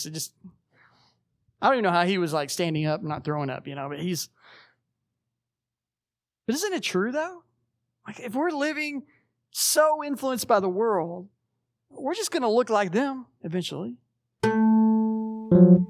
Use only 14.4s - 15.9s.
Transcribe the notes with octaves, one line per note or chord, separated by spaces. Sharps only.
A3
F3 F#3